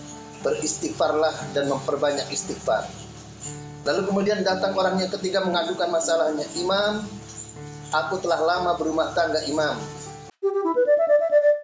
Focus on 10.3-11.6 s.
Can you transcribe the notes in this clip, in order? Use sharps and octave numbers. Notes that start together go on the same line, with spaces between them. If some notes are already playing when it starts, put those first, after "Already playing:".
G4
G4
E4
B4
D5
E5
D5
E5
D5
D5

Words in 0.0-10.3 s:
beristighfarlah dan memperbanyak istighfar. Lalu kemudian datang orang yang ketiga mengadukan masalahnya. Imam, aku telah lama berumah tangga Imam